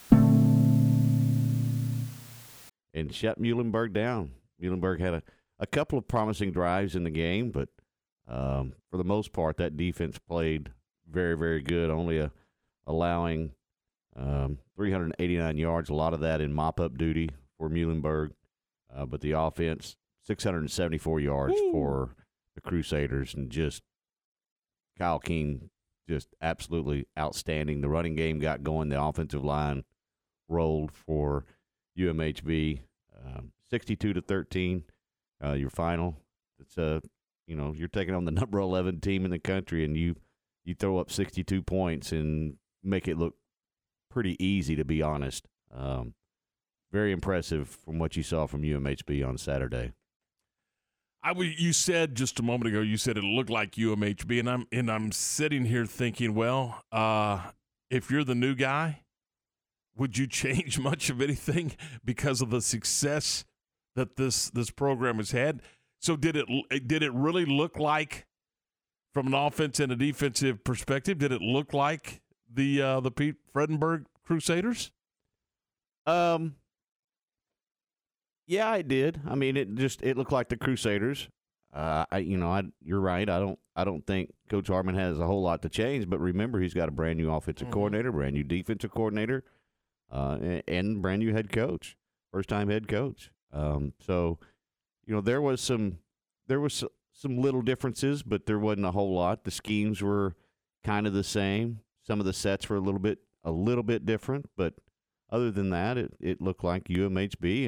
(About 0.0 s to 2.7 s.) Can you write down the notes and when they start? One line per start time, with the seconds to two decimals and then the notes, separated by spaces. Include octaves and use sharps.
0.12 A#2 D3 A3 C4